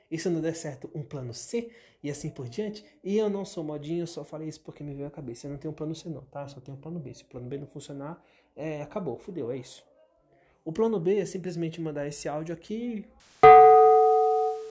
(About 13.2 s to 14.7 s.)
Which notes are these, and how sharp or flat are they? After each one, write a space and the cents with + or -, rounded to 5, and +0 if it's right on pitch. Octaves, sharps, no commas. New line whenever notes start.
A4 +0 F#5 +0 D#6 +0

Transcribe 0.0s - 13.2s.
E se não der certo, um plano C? E assim por diante? E eu não sou modinho, só falei isso porque me veio à cabeça. Eu não tenho um plano C, não, tá? Só tenho um plano B. Se o plano B não funcionar, é, acabou, fudeu, é isso. O plano B é simplesmente mandar esse áudio aqui,